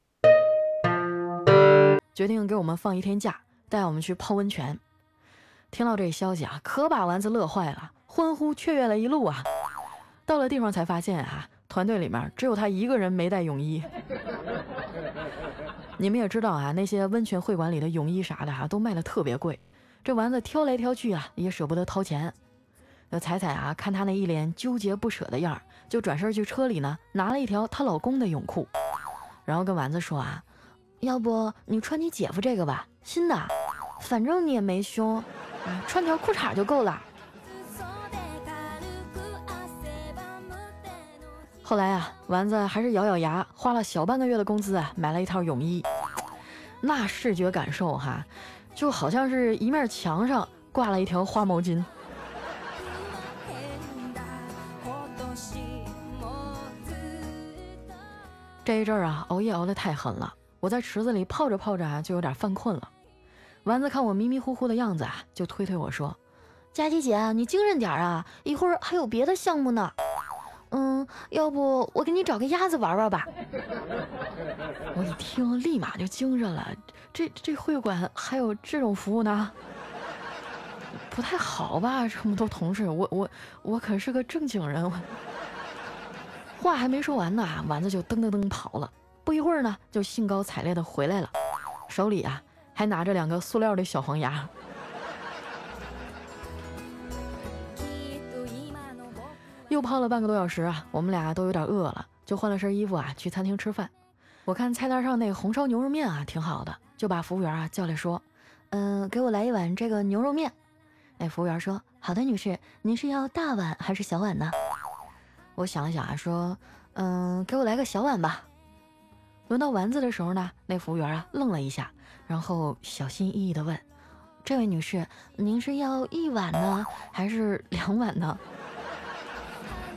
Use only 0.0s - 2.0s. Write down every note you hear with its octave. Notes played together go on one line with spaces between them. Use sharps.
D#5
F3
D3 G3